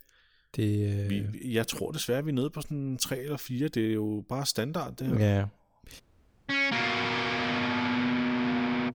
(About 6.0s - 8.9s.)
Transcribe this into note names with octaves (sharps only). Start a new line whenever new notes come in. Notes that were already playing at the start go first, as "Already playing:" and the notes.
C#4
B2 A#3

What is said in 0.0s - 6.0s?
Det, øh, Vi, jeg tror desværre, vi er nede på sådan 3 eller 4. Det er jo bare standard, det her. ja.